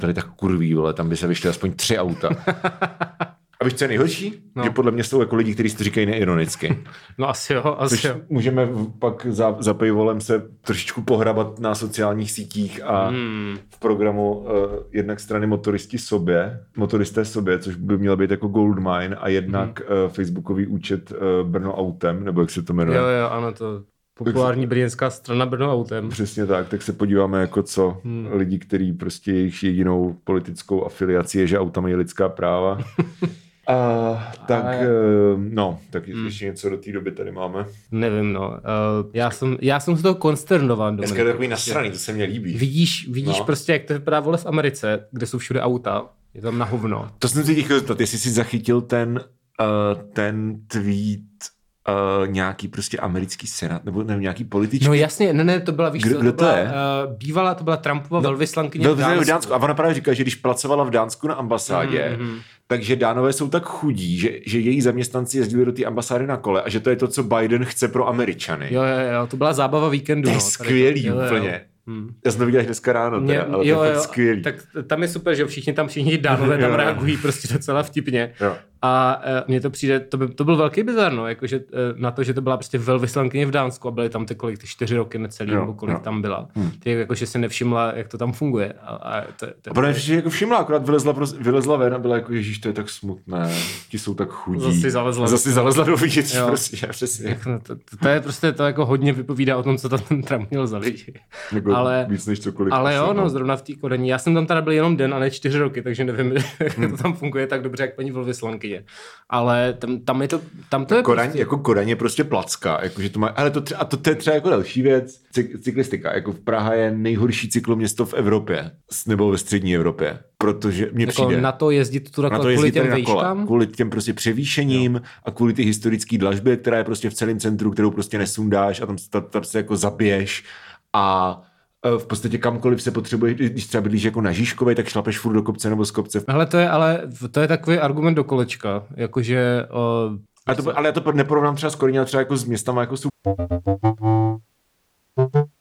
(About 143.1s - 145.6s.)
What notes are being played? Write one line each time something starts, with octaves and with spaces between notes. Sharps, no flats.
G2
F2
F2
G2
A2
A2
C3
D3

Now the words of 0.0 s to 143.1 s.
tady tak kurví, vole, tam by se vyšly aspoň tři auta. A víš, co je nejhorší? No. Že podle mě jsou jako lidi, kteří si to říkají neironicky. No asi jo, asi Což jo. můžeme pak za, za paywallem se trošičku pohrabat na sociálních sítích a hmm. v programu uh, jednak strany motoristi sobě, motoristé sobě, což by měl být jako Goldmine a jednak hmm. uh, facebookový účet uh, Brno autem, nebo jak se to jmenuje. Jo, jo, ano, to populární brněnská strana Brno autem. Přesně tak, tak se podíváme jako co hmm. lidi, kteří prostě jejich jedinou politickou afiliací je, že auta mají lidská práva. A, tak, Ale- Ale... no, tak hmm. ještě něco do té doby tady máme. Nevím, no. Uh, já, jsem, já jsem z toho konsternován, Dneska je to takový nasraný, to se mně líbí. Vidíš, vidíš No. prostě, jak to vypadá vole v Americe, kde jsou všude auta. Je tam na hovno. To jsem si chtěl zeptat, jestli jsi zachytil ten, uh, ten tweet uh, nějaký prostě americký senát, nebo nevím, nějaký političky. No jasně, ne, ne, to byla, víš Kdo- kdo to byla, je? Uh, bývalá, to byla Trumpova no, velvyslankyně Byl v v Dánsku. Dánsku. A ona právě říká, že když pracovala v Dánsku na ambasádě, Mhm, mm-hmm. takže Dánové jsou tak chudí, že, že její zaměstnanci jezdili do té ambasády na kole a že to je to, co Biden chce pro Američany. Jo, jo, jo, to byla zábava víkendu. to je no, skvělý jo, jo. úplně. Hmm. Já jsem to viděl až dneska ráno, teda, ale jo, to je jo, skvělý. tak tam je super, že všichni tam všichni dánové tam Jo, jo. reagují prostě docela vtipně. Jo. A e, mně to přijde, to, by, to byl velký bizar, no, jakože e, na to, že to byla prostě velvyslankyně v Dánsku a byly tam ty kolik, ty čtyři roky necelý, Jo, nebo kolik jo. tam byla. Hmm. Ty jakože se nevšimla, jak to tam funguje. A, a to, to, A pro mě jako všimla, akorát vylezla, pros- vylezla ven a byla jako, ježíš, to je tak smutné, ti jsou tak chudí. Zase zalezla zase zalezla do vidět, prostě, přesně. No, to, to, to, je prostě to jako hodně vypovídá o tom, co tam ten Trump měl za lidi. Jako ale, víc než cokoliv. ale jo, no, zrovna v té Kodani. Já jsem tam teda byl jenom den a ne čtyři roky, takže nevím, jak to tam funguje tak dobře, jak paní velvyslankyně. Ale tam, tam, je to, tam to je Kodaň, prostě... jako Kodaň je prostě placka, jakože to má, ale to, třeba, a to, to je třeba jako další věc, Cy, cyklistika, jako v Praha je nejhorší cykloměsto v Evropě, nebo ve střední Evropě, protože mně Jako přijde. na to jezdit tu na to kvůli těm tady na kole, vejškám? kvůli těm prostě převýšením jo. a kvůli ty historické dlažbě, která je prostě v celém centru, kterou prostě nesundáš a tam, tam, tam se jako zabiješ a v podstatě kamkoliv se potřebuje, když třeba bydlíš jako na Žižkové, tak šlapeš furt do kopce nebo z kopce. Hele, to je ale to je takový argument do kolečka, jakože uh, Ale, to, ale já to neporovnám třeba s ale třeba jako s městama, jako jsou